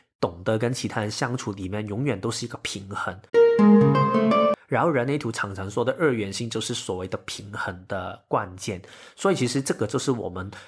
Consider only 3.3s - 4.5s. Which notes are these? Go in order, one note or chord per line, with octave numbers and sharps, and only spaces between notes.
A#4
G#3
C#3
C5
A3
D5